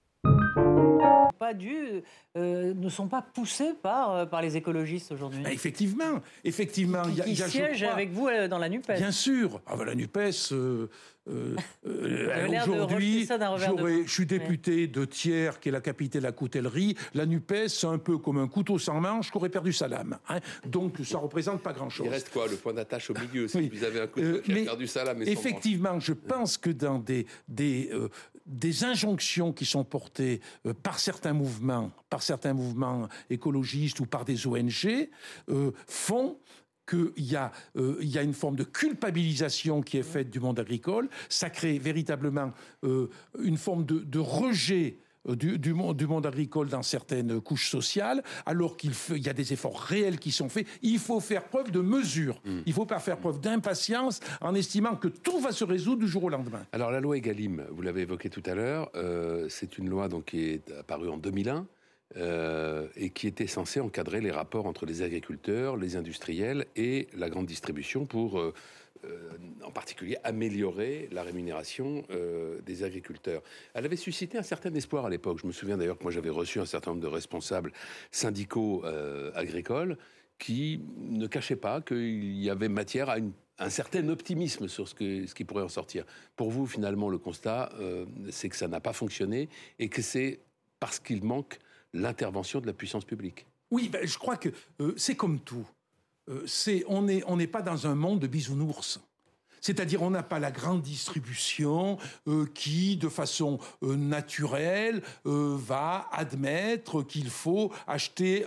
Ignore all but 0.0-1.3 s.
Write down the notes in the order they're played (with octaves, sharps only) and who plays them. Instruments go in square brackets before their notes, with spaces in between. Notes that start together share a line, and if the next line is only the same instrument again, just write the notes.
[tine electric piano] G#1 F2 C#3 G#3 D#6
D#6 G6
G1 D3 D4 F4
C#4 D#4 A#4
C#4 D5 G#5 A#5